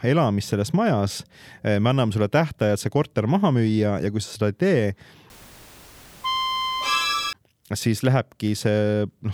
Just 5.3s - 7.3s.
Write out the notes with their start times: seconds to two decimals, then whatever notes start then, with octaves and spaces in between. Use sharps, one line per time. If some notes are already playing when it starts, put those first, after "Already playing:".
6.24 C6
6.85 D6 E6 G#6